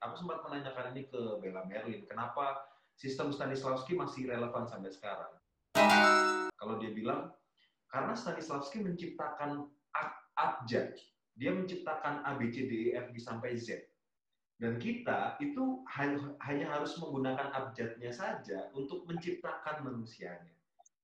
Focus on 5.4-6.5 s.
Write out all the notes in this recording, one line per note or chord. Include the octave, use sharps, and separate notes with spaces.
G3 G#3 D#4 E5
F#4 F5 G5
E6